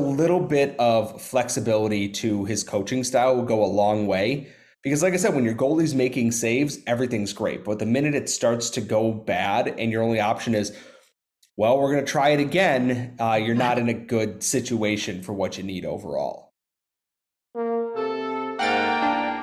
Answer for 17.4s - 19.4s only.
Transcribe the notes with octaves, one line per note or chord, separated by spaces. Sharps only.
A#3
C3 A4
G#2 A#3 F#5 G5 F6 A6
E2 D4